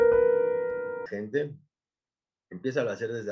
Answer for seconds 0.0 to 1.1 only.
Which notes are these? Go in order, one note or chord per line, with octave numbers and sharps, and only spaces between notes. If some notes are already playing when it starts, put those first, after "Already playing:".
Already playing: A#4 B4
B4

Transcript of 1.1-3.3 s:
gente, empieza a hacer desde